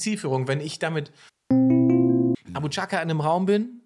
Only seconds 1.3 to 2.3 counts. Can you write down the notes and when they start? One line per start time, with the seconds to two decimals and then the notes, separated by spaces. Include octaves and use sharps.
1.51 B2 C4
1.70 B2 E4
1.90 A#3 F4
2.09 A#3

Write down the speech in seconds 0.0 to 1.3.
Zielführung, wenn ich damit